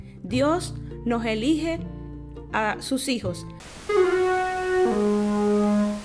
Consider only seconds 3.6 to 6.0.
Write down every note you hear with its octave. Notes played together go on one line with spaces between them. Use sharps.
G#4
F#4
F4
F#4
A#3
G#3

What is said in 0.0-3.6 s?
Dios nos elige a sus hijos,